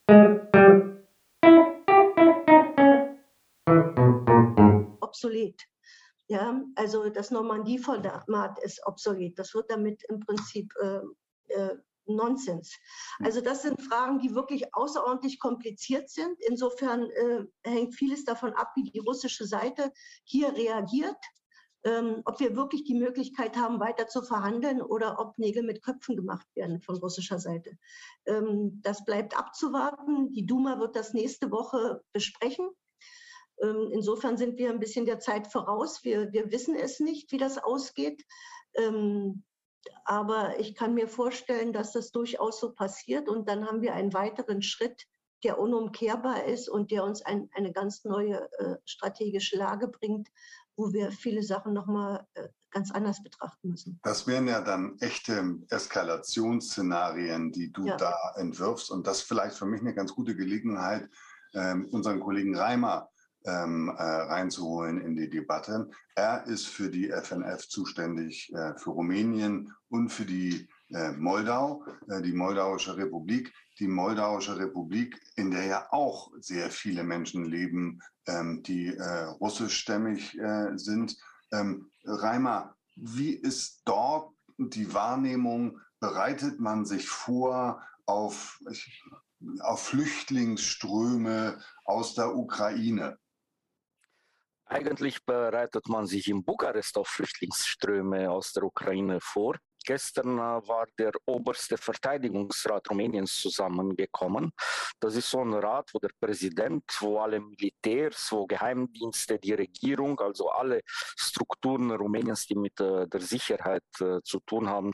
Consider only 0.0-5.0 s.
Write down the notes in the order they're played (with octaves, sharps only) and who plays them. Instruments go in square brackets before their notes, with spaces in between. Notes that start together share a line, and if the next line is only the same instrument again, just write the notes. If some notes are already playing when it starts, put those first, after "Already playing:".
[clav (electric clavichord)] G#3
G3
E4
G4
E4
D#4
C#4
E3
B2
A#2
G#2